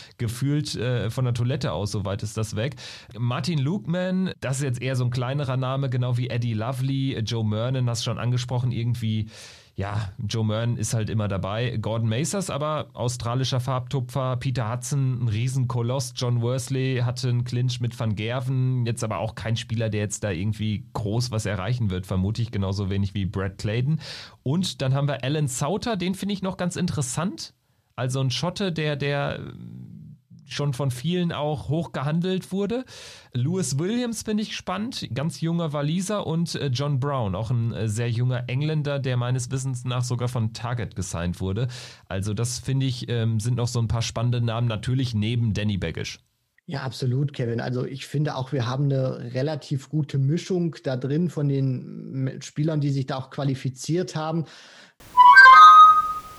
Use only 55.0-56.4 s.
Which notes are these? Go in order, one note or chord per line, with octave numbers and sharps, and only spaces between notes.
B5
C#6
G6
C6
D#6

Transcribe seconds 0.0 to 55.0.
gefühlt äh, von der Toilette aus, soweit ist das weg. Martin Lukeman, das ist jetzt eher so ein kleinerer Name, genau wie Eddie Lovely, Joe Mernon, hast schon angesprochen, irgendwie ja, Joe Mern ist halt immer dabei. Gordon Macers aber australischer Farbtupfer. Peter Hudson, ein Riesenkoloss. John Worsley hatte einen Clinch mit Van Gerven. Jetzt aber auch kein Spieler, der jetzt da irgendwie groß was erreichen wird, vermute ich genauso wenig wie Brad Clayton. Und dann haben wir Alan Sauter, den finde ich noch ganz interessant. Also ein Schotte, der, der schon von vielen auch hoch gehandelt wurde. Lewis Williams finde ich spannend, ganz junger Waliser und äh, John Brown, auch ein äh, sehr junger Engländer, der meines Wissens nach sogar von Target gesigned wurde. Also das finde ich, ähm, sind noch so ein paar spannende Namen, natürlich neben Danny Baggish. Ja, absolut, Kevin. Also ich finde auch, wir haben eine relativ gute Mischung da drin von den Spielern, die sich da auch qualifiziert haben.